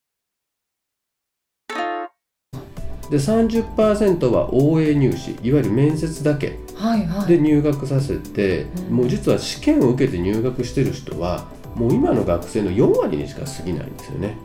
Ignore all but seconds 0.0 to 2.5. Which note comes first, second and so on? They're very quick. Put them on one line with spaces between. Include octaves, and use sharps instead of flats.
A4 C#5 D#4 F4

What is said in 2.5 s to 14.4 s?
で30%は応援入試。いわゆる面接だけはいはい。で入学させて、うん。もう実は試験を受けて入学してる人はもう今の学生の4割にしか過ぎないんですよね。